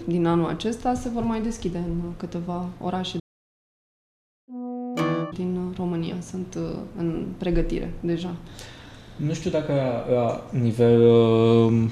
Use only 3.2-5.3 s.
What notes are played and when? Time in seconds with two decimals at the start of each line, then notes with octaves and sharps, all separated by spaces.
4.50 B3
4.97 D#3 E3 D5